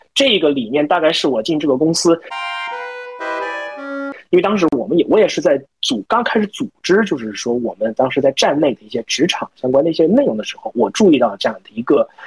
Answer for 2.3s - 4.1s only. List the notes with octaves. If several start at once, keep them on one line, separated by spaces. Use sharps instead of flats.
F5 G5 A#5 C6
B4
E4 G4 B4 C5 D#5 E5
D5 G#5
C#4